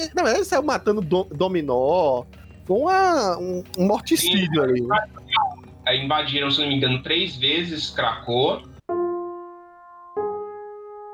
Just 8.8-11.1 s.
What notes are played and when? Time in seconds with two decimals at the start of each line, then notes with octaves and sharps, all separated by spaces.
8.89 F4
10.17 G#4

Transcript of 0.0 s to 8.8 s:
Na verdade, ele saiu matando do, Dominó. Foi uma, um, um morticídio ali. Invadiram, se não me engano, três vezes Krakoa.